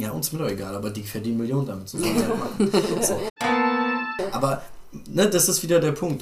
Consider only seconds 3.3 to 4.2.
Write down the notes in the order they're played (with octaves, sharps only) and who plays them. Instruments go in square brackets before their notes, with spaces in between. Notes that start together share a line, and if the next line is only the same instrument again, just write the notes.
[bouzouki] F3 [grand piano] A#3 B3 [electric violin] A5 E6